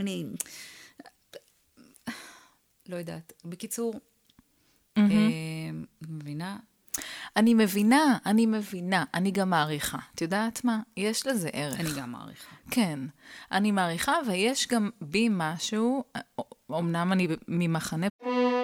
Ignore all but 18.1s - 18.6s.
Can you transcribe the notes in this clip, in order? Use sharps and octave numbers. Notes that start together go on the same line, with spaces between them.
B3